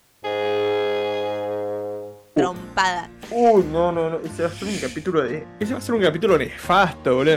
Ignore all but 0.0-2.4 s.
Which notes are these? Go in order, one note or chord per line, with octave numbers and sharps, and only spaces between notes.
G#2 G#4